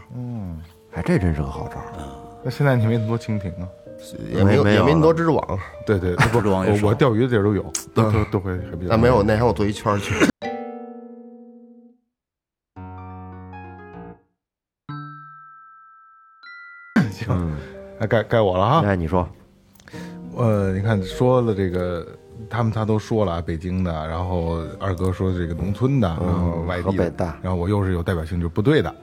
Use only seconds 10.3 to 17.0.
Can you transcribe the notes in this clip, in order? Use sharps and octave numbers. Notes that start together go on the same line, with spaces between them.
A#3 B3 A4 D5 G5 B6
F#2
D6
A6
F#4
G#5
F4
G#4
A#1
D3 E6 G6
F6 B6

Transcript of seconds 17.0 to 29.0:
行。哎，该该我了哈。哎，你说，呃，你看说了这个，他们他都说了啊，北京的，然后二哥说这个农村的，然后外地的河北的，然后我又是有代表性，就是部队的。